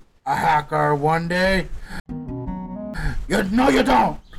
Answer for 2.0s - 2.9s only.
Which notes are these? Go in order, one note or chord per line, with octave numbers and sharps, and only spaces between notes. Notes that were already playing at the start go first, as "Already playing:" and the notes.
D#3 B3
B2 C#4
F#3 B3
F#3
G#3